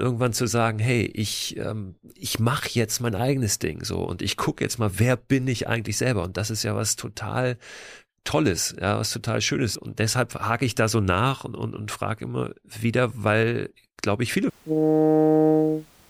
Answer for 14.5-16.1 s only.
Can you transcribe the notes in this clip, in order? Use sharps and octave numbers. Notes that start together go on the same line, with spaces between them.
D#3